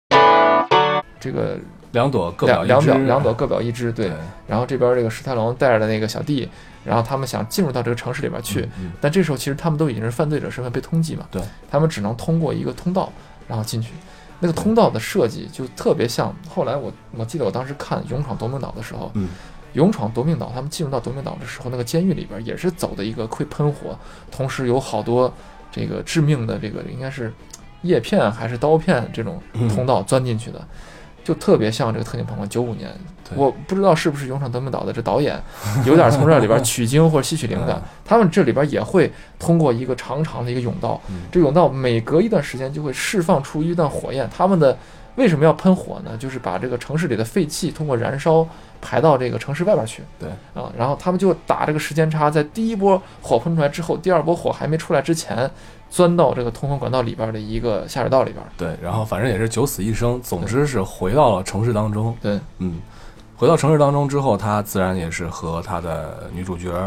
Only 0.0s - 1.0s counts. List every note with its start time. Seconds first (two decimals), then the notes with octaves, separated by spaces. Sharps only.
0.11 A2 E3 B3 D4
0.71 D3 F#3 D4 F#4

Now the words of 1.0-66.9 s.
这个两朵各表两表两朵各表一枝，对对。然后这边这个史泰龙带着的那个小弟，然后他们想进入到这个城市里边去，嗯，但这时候其实他们都已经是犯罪者身份被通缉嘛，对，他们只能通过一个通道然后进去。那个通道的设计就特别像，后来我我记得我当时看《勇闯夺命岛》的时候，嗯勇闯夺命岛，他们进入到夺命岛的时候，那个监狱里边也是走的一个会喷火，同时有好多这个致命的这个应该是叶片还是刀片这种嗯通道钻进去的，就特别像这个特警判官九五年，我不知道是不是《勇闯夺命岛》的这导演有点从这里边取经或者吸取灵感嗯， 他们这里边也会通过一个长长的一个甬道，嗯这甬道每隔一段时间就会释放出一段火焰，他们的。为什么要喷火呢？就是把这个城市里的废气通过燃烧排到这个城市外边去。对啊，然后他们就打这个时间差，在第一波火喷出来之后，第二波火还没出来之前，钻到这个通风管道里边的一个下水道里边。对，然后反正也是九死一生，总之是回到了城市当中。对，嗯，回到城市当中之后，他自然也是和他的女主角，